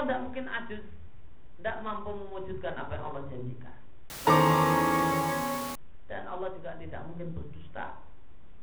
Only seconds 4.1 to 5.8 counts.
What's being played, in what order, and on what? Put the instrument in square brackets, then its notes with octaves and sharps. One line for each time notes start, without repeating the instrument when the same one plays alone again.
[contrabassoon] E2 [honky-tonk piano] D#3 A#5 [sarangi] C#4 [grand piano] A4 C5 D6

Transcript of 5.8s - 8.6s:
Dan Allah juga tidak mungkin berdusta.